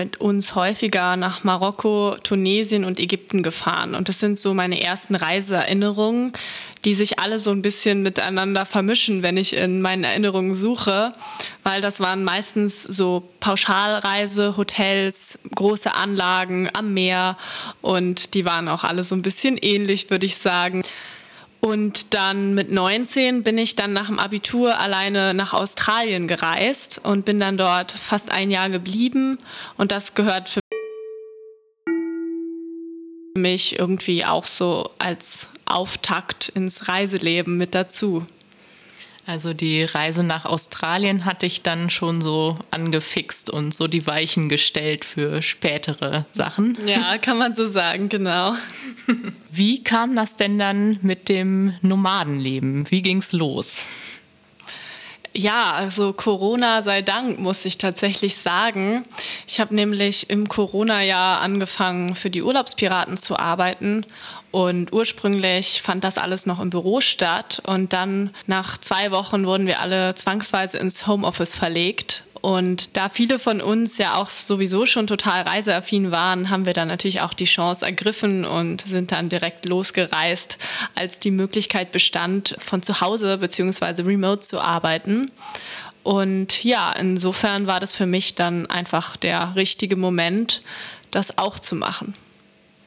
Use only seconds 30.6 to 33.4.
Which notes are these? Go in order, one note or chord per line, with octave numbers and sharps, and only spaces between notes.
A4
E4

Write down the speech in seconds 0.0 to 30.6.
mit uns häufiger nach Marokko, Tunesien und Ägypten gefahren. Und das sind so meine ersten Reiseerinnerungen, die sich alle so ein bisschen miteinander vermischen, wenn ich in meinen Erinnerungen suche. Weil das waren meistens so Pauschalreise, Hotels, große Anlagen am Meer. Und die waren auch alle so ein bisschen ähnlich, würde ich sagen. Und dann mit 19 bin ich dann nach dem Abitur alleine nach Australien gereist und bin dann dort fast ein Jahr geblieben. Und das gehört für